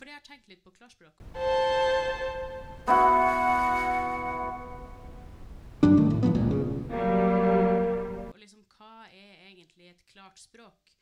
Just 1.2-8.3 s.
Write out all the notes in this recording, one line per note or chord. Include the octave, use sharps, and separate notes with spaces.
C5 A5
B3 E4 F#4 F#5
G2 F#3 G3 D4
D#3 A3
A2
A2 F3 A#3 B3
G#1 C#2 A#2
C#3
F#3 G3 A#3